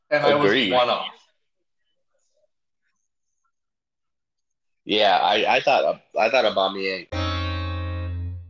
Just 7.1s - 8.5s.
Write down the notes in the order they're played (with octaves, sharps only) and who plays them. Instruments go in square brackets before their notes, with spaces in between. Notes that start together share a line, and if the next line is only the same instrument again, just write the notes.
[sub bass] F2 [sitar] C4 C#4 D#4